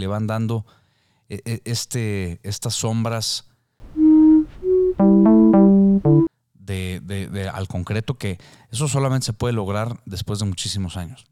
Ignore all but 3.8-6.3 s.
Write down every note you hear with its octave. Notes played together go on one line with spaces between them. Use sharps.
D#4
F#4
G3 E4
A3
G3
D3 E4